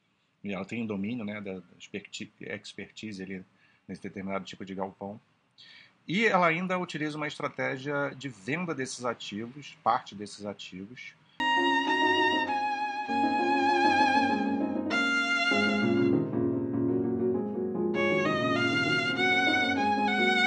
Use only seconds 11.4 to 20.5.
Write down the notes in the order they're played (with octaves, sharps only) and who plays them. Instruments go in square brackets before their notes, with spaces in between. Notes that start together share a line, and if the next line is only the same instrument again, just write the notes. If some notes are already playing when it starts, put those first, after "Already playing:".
Already playing: [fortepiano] C4 D#4 [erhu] A#5
[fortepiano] C#4 F4
[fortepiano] D#4 F#4 [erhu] A#5
[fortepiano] D#4 F#4
D#4 F#4
C4 D#4
[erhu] G#5
[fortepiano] A#3 C#4 [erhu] G#5
[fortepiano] C4 D#4
C#4 F4
C#4 F4
C#4 F4
C4 D#4
C4 D#4
A#3 C#4
G#3 C4
A#3 C#4
C4 D#4
C4 D#4
D#4
[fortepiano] A#3 C#4 [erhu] F5
[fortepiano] G#3 C4
G#3 C4
A#2 C#3
A#2 C#3
C3 D#3
A#2 C#3
C3
A#2 C#3
F#3 A#3
F#3 A#3
F#3 A#3
G#3 C4
F#3 A#3
F3 G#3
[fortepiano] F3 G#3 [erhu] C#5
[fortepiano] D#3 F#3
[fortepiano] C3 D#3 [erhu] D#5
[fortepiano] A#2 C#3
[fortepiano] A#2 C#3 [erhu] F5
[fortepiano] C3 D#3
D#3 F#3
C#4
C4
[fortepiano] F#3 A#3 [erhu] F#5
[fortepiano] A#3 C#4
C4 D#4
A#3 C#4
[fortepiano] G#3 C4 [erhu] G#5
[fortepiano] G#3 C4
[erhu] F#5
[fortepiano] F#3 A#3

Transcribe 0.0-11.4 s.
E ela tem um domínio, né? Da expertise ali nesse determinado tipo de galpão. E ela ainda utiliza uma estratégia de venda desses ativos, parte desses ativos,